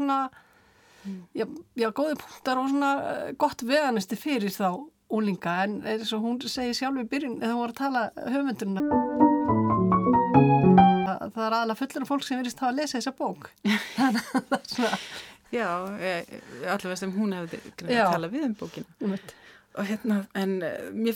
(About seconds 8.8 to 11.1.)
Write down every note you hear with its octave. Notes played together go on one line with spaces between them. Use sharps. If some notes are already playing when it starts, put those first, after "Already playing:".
Already playing: D4
B3 A5
D4 A#5
A2 B5
C6
F#3
C#6
B3
A#5
C#3 G#5
F#3
G5